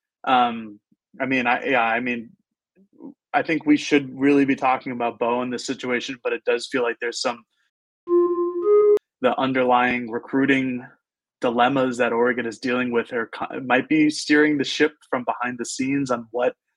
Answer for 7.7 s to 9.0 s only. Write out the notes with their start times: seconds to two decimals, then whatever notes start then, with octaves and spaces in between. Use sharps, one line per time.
8.09 F4
8.64 G#4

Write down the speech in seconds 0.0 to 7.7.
Um, I mean, I yeah, I mean, I think we should really be talking about Bo in this situation, but it does feel like there's some